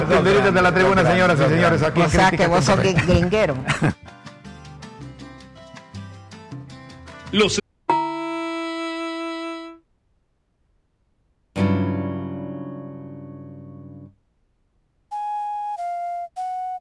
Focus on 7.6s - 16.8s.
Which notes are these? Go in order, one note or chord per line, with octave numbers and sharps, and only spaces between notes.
E4 A#5
G2 C#3 F#3 D4 E4 F4
G#5
F5
F#5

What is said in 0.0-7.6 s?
pildoritas de la tribuna, señoras y señores. Aquí o sea que vos sos gringuero. Los